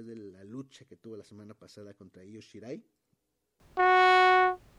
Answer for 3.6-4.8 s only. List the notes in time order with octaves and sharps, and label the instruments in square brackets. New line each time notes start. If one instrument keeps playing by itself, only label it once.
[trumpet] F#4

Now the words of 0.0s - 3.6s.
de la lucha que tuvo la semana pasada contra Io Shirai.